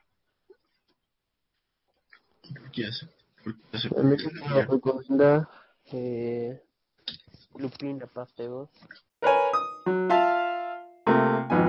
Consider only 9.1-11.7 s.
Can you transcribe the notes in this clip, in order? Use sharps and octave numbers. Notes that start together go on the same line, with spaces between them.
A#4 B4 C#5 G#5
D#6
F#3
F4 E5 F5 A5
C3 A3 A#3 F4
G#1 F2 G#2 B3 G#5